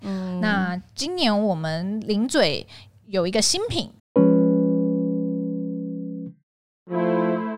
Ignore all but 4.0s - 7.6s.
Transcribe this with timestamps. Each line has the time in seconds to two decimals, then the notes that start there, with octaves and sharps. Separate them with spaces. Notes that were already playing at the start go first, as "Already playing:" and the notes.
4.16 F3 G#3 C#4 B4
6.90 F3 A3 E4 C5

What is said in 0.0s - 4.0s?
嗯，那今年我们零嘴有一个新品。